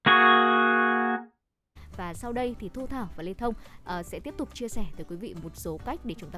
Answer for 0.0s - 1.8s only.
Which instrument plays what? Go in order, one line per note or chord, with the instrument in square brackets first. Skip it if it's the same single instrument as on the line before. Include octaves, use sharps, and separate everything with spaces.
[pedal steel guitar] A#3 F#4 G#4 C#6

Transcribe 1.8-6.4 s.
và sau đây thì Thu Thảo và Lê Thông uh, sẽ tiếp tục chia sẻ tới quý vị một số cách để chúng ta